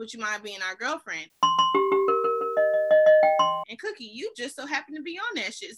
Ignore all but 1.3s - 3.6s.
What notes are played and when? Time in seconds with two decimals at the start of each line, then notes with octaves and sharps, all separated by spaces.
1.43 C6
1.59 C6
1.75 G4
1.92 G4
2.08 A#4
2.24 A#4
2.41 A#4
2.57 D#5
2.74 D#5
2.91 D#5
3.06 D#5
3.23 G5
3.39 C6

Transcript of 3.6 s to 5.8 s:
And Cookie, you just so happen to be on that shit.